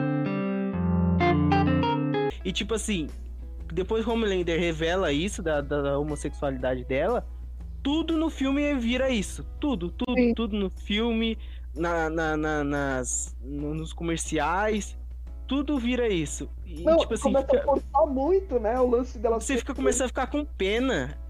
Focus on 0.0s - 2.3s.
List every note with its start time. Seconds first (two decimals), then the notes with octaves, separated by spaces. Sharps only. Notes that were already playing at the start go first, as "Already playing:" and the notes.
Already playing: D3 C4
0.26 G3
0.73 F2
1.20 D3 F4
1.52 G4
1.67 C4
1.83 A#4
2.14 G#4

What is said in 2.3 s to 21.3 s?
E tipo assim, depois Homelander revela isso da, da homossexualidade dela. tudo no filme vira isso. Tudo, tudo, Sim. tudo no filme, na, na- na- nas, no- nos comerciais, tudo vira isso. E, Não, tipo assim, começa fica- a forçar muito, né? O lance dela você fica começando a ficar com pena.